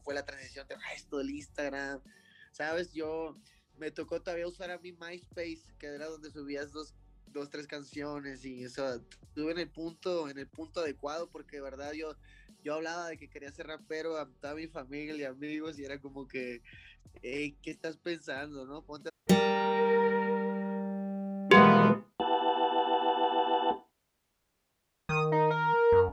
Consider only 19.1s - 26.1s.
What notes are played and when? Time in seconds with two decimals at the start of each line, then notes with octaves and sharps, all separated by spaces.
19.29 G3 A#4
21.51 B2 E3 F3 G#3 A#3 B3 G4
22.20 B3 E4 G4 F#5 A5
25.09 D#3 D#6
25.32 D#4
25.51 A#4
25.92 F#2